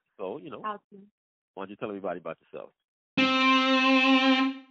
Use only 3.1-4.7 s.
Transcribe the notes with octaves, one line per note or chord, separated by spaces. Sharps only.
C4